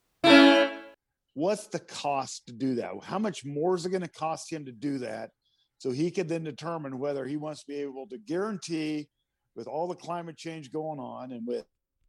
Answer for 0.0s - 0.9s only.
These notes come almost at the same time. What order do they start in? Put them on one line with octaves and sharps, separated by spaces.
E4 A3 C#4